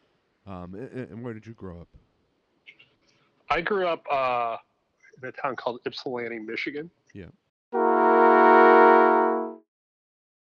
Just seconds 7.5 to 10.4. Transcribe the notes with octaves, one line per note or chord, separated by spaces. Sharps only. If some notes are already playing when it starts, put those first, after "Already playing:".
A#3 E4 F#4 G#4 A#4